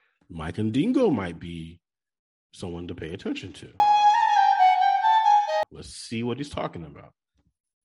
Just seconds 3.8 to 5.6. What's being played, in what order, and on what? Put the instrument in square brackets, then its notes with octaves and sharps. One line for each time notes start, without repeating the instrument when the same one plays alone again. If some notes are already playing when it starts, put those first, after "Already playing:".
Already playing: [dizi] G#5
A#5
A5
G#5
G5
F#5
G5
A5
G#5
D#5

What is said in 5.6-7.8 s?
Let's see what he's talking about.